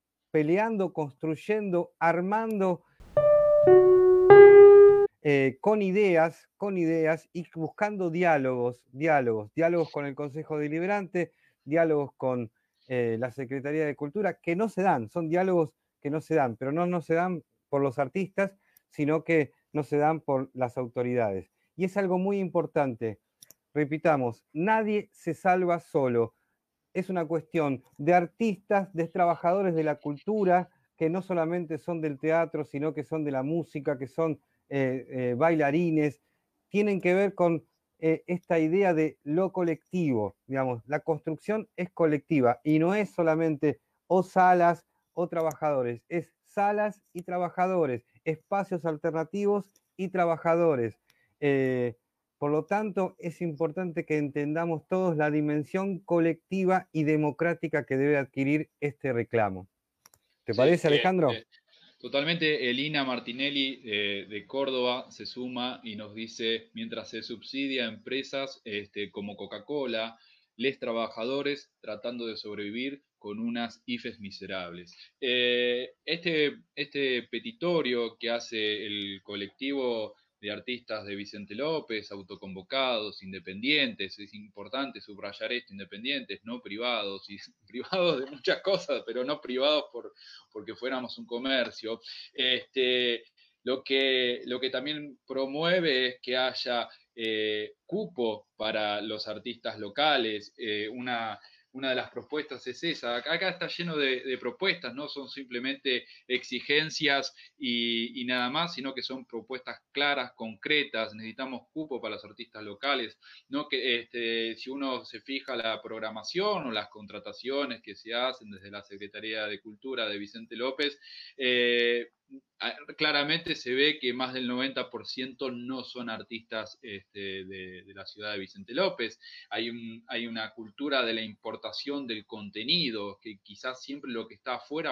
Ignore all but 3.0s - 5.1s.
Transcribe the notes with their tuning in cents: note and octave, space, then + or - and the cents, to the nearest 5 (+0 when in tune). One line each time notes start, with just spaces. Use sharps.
D5 +15
F#4 -10
G#4 -45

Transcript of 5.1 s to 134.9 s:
eh, con ideas, con ideas y buscando diálogos, diálogos, diálogos con el Consejo Deliberante, diálogos con la Secretaría de Cultura, que no se dan, son diálogos que no se dan, pero no, no se dan por los artistas, sino que no se dan por las autoridades. Y es algo muy importante. Repitamos, nadie se salva solo. Es una cuestión de artistas, de trabajadores de la cultura, que no solamente son del teatro, sino que son de la música, que son eh, eh, bailarines. Tienen que ver con eh, esta idea de lo colectivo. Digamos, la construcción es colectiva y no es solamente o salas o trabajadores, es salas y trabajadores, espacios alternativos y trabajadores. Eh, por lo tanto, es importante que entendamos todos la dimensión colectiva y democrática que debe adquirir este reclamo. ¿Te parece, Alejandro? Eh, totalmente. Elina Martinelli eh, de Córdoba se suma y nos dice, mientras se subsidia a empresas este, como Coca-Cola, les trabajadores tratando de sobrevivir con unas IFES miserables. Eh, este, este petitorio que hace el colectivo de artistas de Vicente López, autoconvocados, independientes, es importante subrayar esto, independientes, no privados, y privados de muchas cosas, pero no privados por, porque fuéramos un comercio. Este, lo, que, lo que también promueve es que haya eh, cupo para los artistas locales, eh, una una de las propuestas es esa. Acá está lleno de, propuestas, no son simplemente exigencias y, nada más, sino que son propuestas claras, concretas. Necesitamos cupo para los artistas locales, no que este, si uno se fija la programación o las contrataciones que se hacen desde la Secretaría de Cultura de Vicente López, eh, claramente se ve que más del 90% no son artistas este, de, la ciudad de Vicente López. Hay una cultura de la importación del contenido, que quizás siempre lo que está afuera